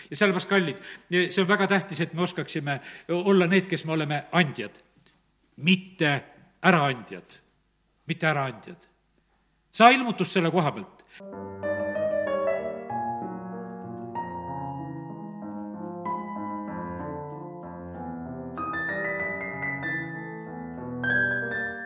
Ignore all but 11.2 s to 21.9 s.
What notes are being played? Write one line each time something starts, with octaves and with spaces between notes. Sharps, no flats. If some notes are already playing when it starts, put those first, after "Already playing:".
Already playing: G3
G2
G#2 D5
D5
D#3 D#5
D5
G3 C#5
E5
A#3
A#2 G#5
F#3
A#3
A#2
F2 A#5
C#3
E3
G#3
G#2
F3
G#3 B5
G#2
F2
D3
F3
F2
E2
C3
E3 D#6
A6
G3 A#6
B6
F#2 B6
C7
C#3
B6
E3 A6
A3
E2
B2
G6
G3 G#6
G#6
A#3
A6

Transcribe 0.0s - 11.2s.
ja sellepärast, kallid, see on väga tähtis, et me oskaksime olla need, kes me oleme andjad, mitte äraandjad, mitte äraandjad. saa ilmutus selle koha pealt.